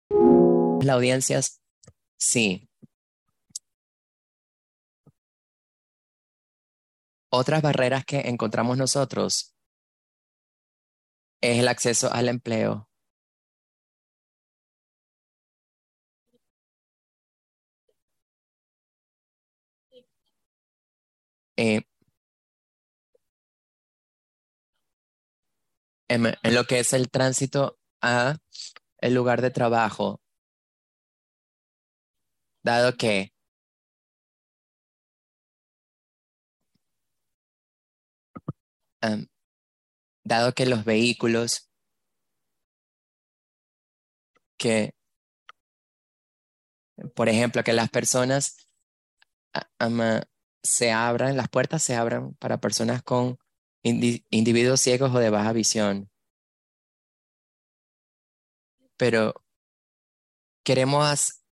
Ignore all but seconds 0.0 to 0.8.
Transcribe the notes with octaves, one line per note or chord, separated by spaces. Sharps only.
G#4
F4
B3
C#4
F3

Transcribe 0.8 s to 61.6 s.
a las audiencias. Sí. Otras barreras que encontramos nosotros es el acceso al empleo. Eh, en, lo que es el tránsito a el lugar de trabajo, dado que dado que los vehículos que, por ejemplo, que las personas se abran, las puertas se abran para personas con individuos ciegos o de baja visión. Pero queremos,